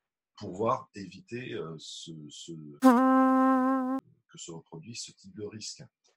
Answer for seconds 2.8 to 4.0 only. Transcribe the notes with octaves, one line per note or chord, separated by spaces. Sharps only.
C4
A#3
C4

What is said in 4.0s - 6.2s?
que se reproduise ce type de risque.